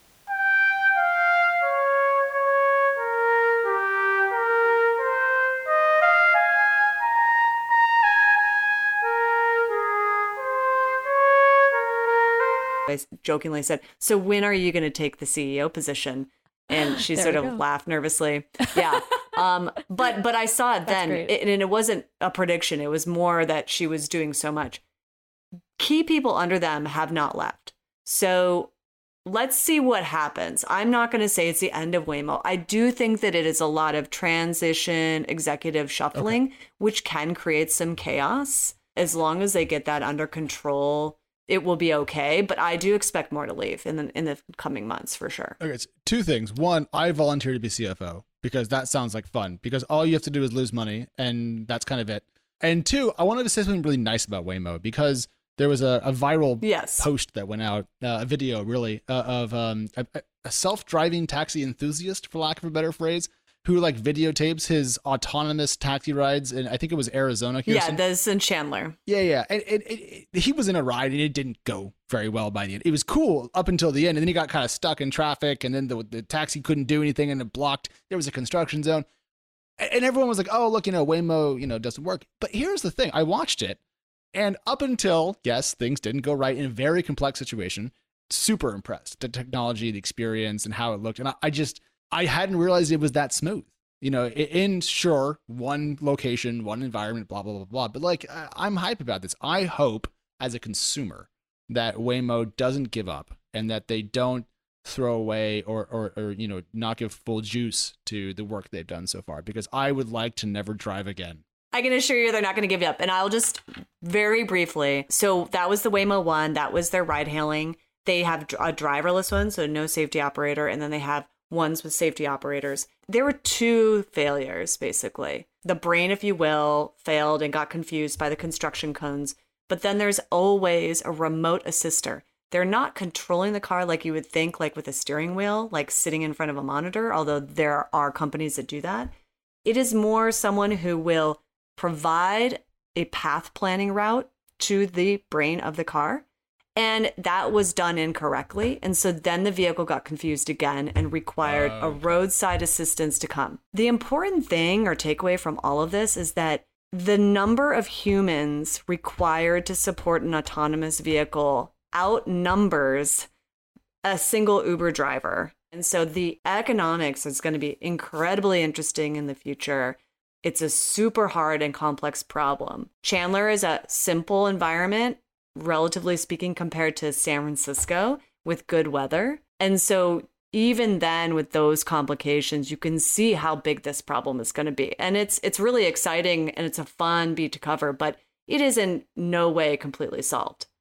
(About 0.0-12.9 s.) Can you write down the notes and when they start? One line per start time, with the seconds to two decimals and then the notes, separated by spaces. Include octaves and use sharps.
0.30 G5
0.97 F5
1.64 C#5
2.31 C#5
2.99 A#4
3.65 G4
4.33 A#4
5.00 C5
5.67 D#5
6.02 F5
6.35 G#5
7.02 A#5
7.70 A#5
8.03 G#5
8.38 G#5
9.05 A#4
9.71 G#4
10.39 C5
11.06 C#5
11.73 A#4
12.07 A#4
12.40 C5